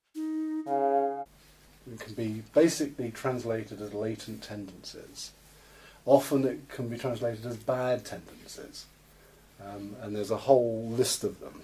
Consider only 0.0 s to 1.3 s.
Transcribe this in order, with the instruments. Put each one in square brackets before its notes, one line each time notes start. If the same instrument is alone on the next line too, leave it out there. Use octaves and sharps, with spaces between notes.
[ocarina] D#4
[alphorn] C#3 [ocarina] F5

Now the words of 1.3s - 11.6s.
It can be basically translated as latent tendencies. Often it can be translated as bad tendencies. Um, and there's a whole list of them.